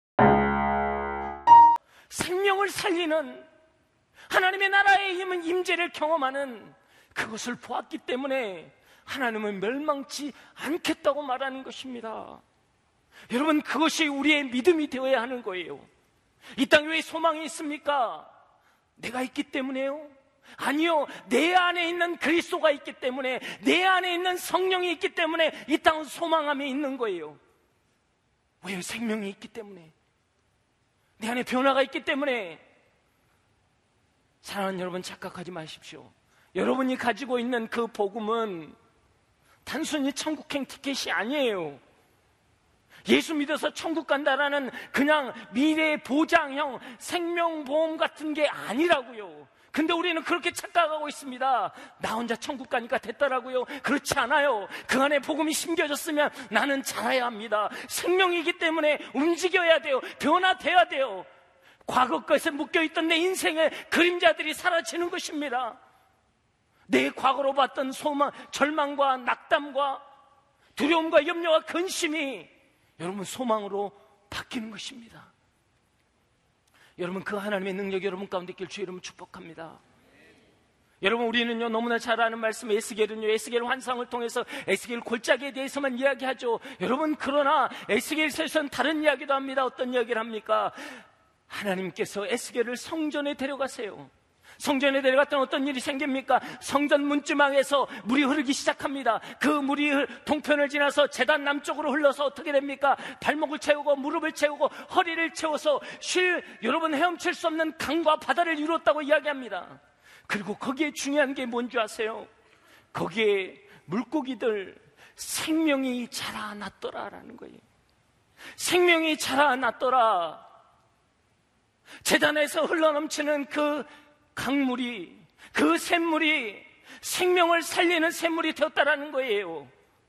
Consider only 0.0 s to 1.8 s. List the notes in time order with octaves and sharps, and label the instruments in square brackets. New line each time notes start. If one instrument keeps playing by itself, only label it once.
[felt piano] C#2
A#5